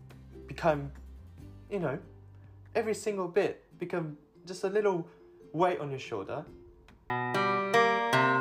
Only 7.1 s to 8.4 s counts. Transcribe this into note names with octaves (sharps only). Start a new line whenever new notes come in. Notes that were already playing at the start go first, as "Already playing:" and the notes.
Already playing: B2
G3
A#3
C3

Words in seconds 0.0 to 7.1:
become, you know, every single bit become just a little weight on your shoulder.